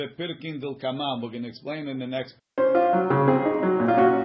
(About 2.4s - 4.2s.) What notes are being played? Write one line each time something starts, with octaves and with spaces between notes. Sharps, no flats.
C#4 C5
F4
F#3
C#3
C4 G#4
D#4
F#3
A#2
F4
C#4 F#4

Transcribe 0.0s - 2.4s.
bepirkin del kamam." We're going to explain in the next